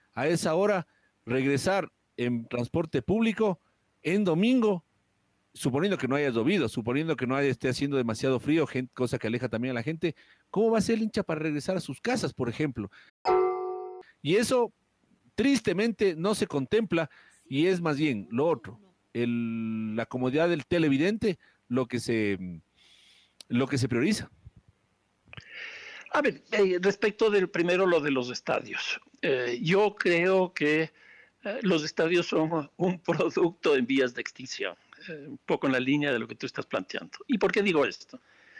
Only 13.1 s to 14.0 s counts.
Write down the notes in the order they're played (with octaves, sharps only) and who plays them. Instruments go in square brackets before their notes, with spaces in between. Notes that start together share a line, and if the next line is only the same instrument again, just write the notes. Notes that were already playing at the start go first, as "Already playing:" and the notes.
[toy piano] F#4 G#4 A#4 F#5 G#5 A#5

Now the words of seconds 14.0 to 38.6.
Y eso tristemente no se contempla y es más bien lo otro, la comodidad del televidente lo que se, lo que se prioriza. A ver, eh, respecto del primero, lo de los estadios. Eh, yo creo que eh, los estadios son un producto en vías de extinción. Un poco en la línea de lo que tú estás planteando. ¿Y por qué digo esto?